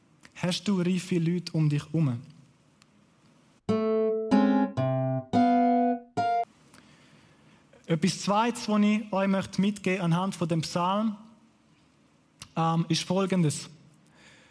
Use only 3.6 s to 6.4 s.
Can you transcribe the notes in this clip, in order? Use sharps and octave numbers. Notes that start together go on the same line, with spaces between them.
A3
G#3 C4 C#4
C3
B3 F5
A#4 F5